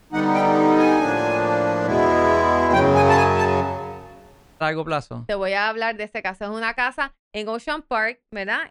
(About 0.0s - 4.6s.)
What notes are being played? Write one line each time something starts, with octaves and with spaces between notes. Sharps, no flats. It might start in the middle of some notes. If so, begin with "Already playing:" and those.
D3 G3 B3 D#4 F#5
G5
G#5
A2 F3 A#3 D4
E2 B2 G#3 B3 E4
F#2 C#3 F#3 G5
G#5
A5
G#5
A5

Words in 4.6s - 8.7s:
largo plazo. Te voy a hablar de este caso. Es una casa en Ocean Park, ¿verdad?